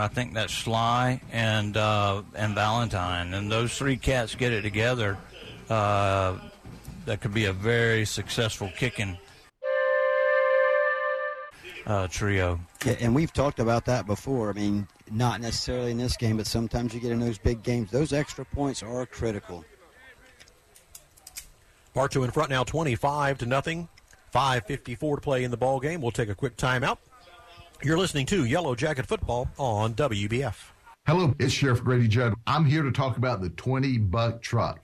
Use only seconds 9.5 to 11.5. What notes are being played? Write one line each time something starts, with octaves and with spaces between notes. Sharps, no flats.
C5 D5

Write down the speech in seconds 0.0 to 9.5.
I think that's Sly and uh, and Valentine. And those three cats get it together. Uh, that could be a very successful kicking